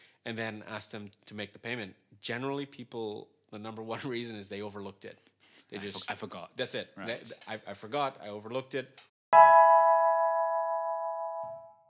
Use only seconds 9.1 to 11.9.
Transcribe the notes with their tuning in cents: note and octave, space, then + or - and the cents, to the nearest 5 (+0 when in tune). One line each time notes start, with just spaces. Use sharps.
E5 +5 G#5 +15 B5 +0